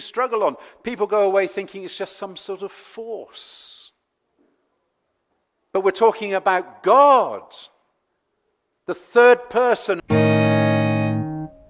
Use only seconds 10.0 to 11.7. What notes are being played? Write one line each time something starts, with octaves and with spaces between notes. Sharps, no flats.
A2 D#3 C#4 D#5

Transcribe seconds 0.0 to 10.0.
struggle on. People go away thinking it's just some sort of force. But we're talking about God, the third person